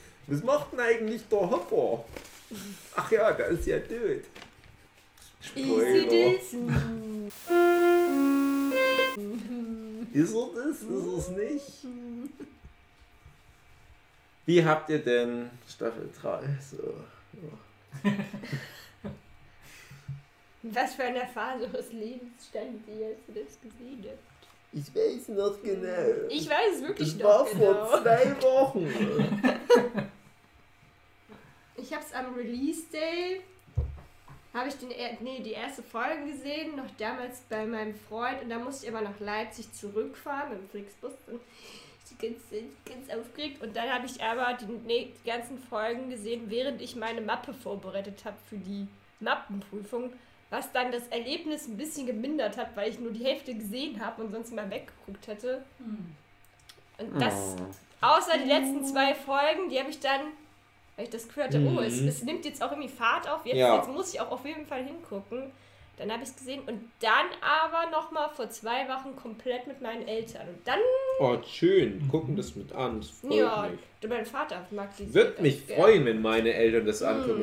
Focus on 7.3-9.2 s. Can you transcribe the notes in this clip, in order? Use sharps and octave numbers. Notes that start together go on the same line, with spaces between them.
F4
F4
C#4
C5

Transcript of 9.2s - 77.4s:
Ist er das? Ist er es nicht? Wie habt ihr denn Staffel 3 so? Was für eine Phase eures Lebens stand ihr, als du das gesehen hast? Ich weiß noch genau. Ich weiß es wirklich Das noch war genau. vor zwei Wochen. Ich habe es am Release Day, habe ich den, nee, die erste Folge gesehen, noch damals bei meinem Freund und da musste ich immer nach Leipzig zurückfahren mit dem Flixbus und Zeit ganz aufgeregt und dann habe ich aber die, nee, die ganzen Folgen gesehen, während ich meine Mappe vorbereitet habe für die Mappenprüfung, was dann das Erlebnis ein bisschen gemindert hat, weil ich nur die Hälfte gesehen habe und sonst mal weggeguckt hätte. Und das Oh. Außer die letzten zwei Folgen, die habe ich dann, weil ich das Gefühl hatte, oh, es, Mhm. es nimmt jetzt auch irgendwie Fahrt auf, jetzt, Ja. jetzt muss ich auch auf jeden Fall hingucken. Dann habe ich es gesehen und dann aber nochmal vor zwei Wochen komplett mit meinen Eltern. Und dann, Oh, schön. Gucken das mit an. Das freut ja, mich. mein Vater mag die Wird mich gern. freuen, wenn meine Eltern das angucken Mm.